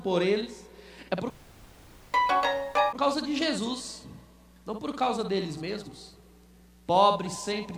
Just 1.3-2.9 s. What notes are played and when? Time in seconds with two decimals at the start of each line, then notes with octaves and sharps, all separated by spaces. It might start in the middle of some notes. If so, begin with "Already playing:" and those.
2.14 B5
2.29 C#4 F#4
2.43 C#4 A#5
2.75 D5 G#5 A#5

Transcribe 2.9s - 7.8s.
causa de Jesus, não por causa deles mesmos. Pobres sempre